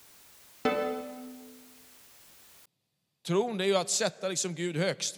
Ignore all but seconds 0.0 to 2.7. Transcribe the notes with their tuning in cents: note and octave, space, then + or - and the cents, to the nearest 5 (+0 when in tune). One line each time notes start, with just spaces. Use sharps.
B3 +45 A4 +0 D5 +10